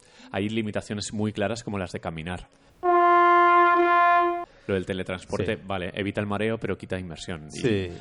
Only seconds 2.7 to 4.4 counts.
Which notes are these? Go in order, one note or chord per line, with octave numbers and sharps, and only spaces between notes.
F4
F4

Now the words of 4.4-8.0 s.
Lo del teletransporte, Sí. vale, evita el mareo, pero quita inmersión. Y Sí.